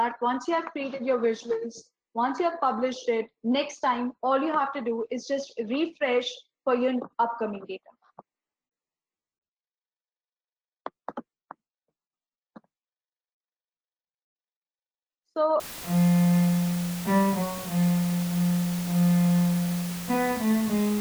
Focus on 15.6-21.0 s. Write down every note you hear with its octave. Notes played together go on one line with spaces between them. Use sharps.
F3
G3
F#3
F3
F3
F3
B3
A3
G#3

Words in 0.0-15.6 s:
that once you have created your visuals once you have published it next time all you have to do is just refresh for your upcoming data. So,